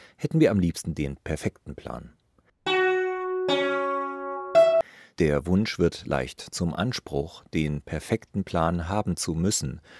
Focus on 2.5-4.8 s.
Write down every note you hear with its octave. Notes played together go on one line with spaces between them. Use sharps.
F#4
C#4
E5